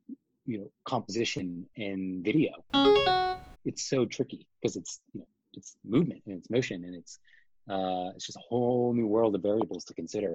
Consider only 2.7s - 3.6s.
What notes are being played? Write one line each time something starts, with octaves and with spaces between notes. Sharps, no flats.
C#4
G#4
C#5
F#4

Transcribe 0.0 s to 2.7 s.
you know composition and video.